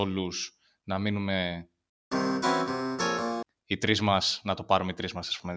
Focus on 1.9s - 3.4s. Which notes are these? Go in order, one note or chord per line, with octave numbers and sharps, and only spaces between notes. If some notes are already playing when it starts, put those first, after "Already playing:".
C2 C3 D#3
E3 C4 C#4 E4 F#4 B4
C3
A#1 A4 A#4 C#5 G#5
A#2